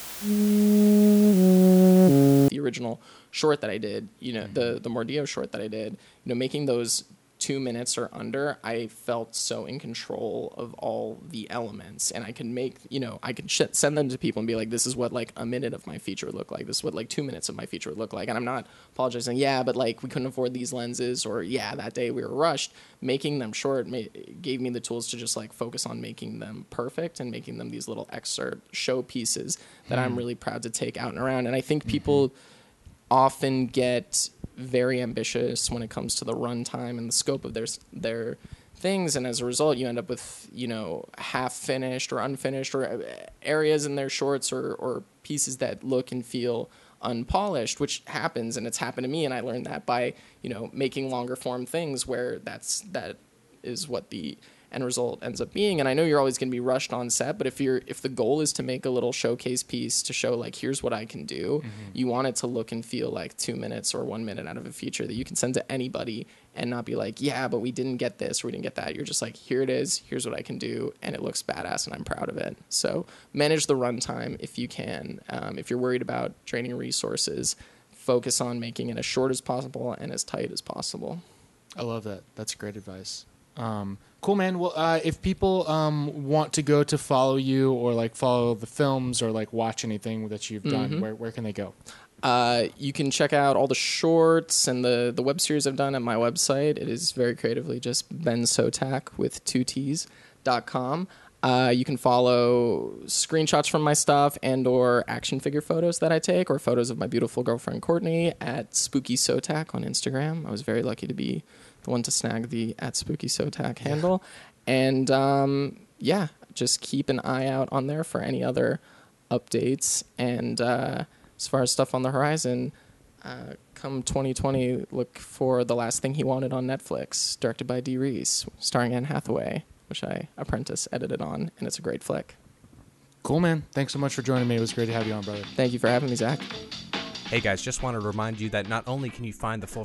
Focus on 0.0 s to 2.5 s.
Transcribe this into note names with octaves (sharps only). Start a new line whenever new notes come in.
G#3
F#3
C#3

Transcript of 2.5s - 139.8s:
the original short that I did, you know, mm-hmm. the the Mordeo short that I did, you know, making those two minutes or under, I felt so in control of all the elements, and I could make you know I could sh- send them to people and be like, this is what like a minute of my feature would look like. This is what like two minutes of my feature would look like, and I'm not apologizing. Yeah, but like we couldn't afford these lenses, or yeah, that day we were rushed. Making them short ma- gave me the tools to just like focus on making them perfect and making them these little excerpt show pieces that I'm mm-hmm. really proud to take out and around. And I think mm-hmm. people often get very ambitious when it comes to the runtime and the scope of their their things and as a result you end up with you know half finished or unfinished or uh, areas in their shorts or or pieces that look and feel unpolished which happens and it's happened to me and I learned that by you know making longer form things where that's that is what the end result ends up being. And I know you're always going to be rushed on set but if you're if the goal is to make a little showcase piece to show like here's what I can do you want it to look and feel like 2 minutes or 1 minute out of a feature that you can send to anybody and not be like yeah but we didn't get this or we didn't get that. You're just like here it is here's what I can do and it looks badass and I'm proud of it. So manage the runtime if you can. Um, if you're worried about draining resources focus on making it as short as possible and as tight as possible. I love that. That's great advice. Um, cool, man. Well, uh, if people um, want to go to follow you or like follow the films or like watch anything that you've done, where, where can they go? Uh, you can check out all the shorts and the, the web series I've done at my website. It is very creatively just Ben Sottak with two T's dot com. Uh, you can follow screenshots from my stuff and or action figure photos that I take or photos of my beautiful girlfriend Courtney at Spooky Sottak on Instagram. I was very lucky to be the one to snag the at Spooky Sottak handle. And um, yeah, just keep an eye out on there for any other updates. And uh, as far as stuff on the horizon, uh, come 2020, look for The Last Thing He Wanted on Netflix, directed by Dee Rees, starring Anne Hathaway, which I apprentice edited on, and it's a great flick. Cool, man. Thanks so much for joining me. It was great to have you on, brother. Thank you for having me, Zach. Hey guys, just want to remind you that not only can you find the Full